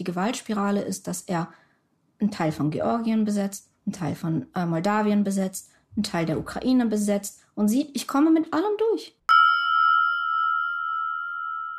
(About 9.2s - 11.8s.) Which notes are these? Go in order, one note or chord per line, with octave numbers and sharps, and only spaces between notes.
E6 F6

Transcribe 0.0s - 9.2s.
Die Gewaltspirale ist, dass er einen Teil von Georgien besetzt, einen Teil von äh, Moldawien besetzt, einen Teil der Ukraine besetzt und sieht, ich komme mit allem durch.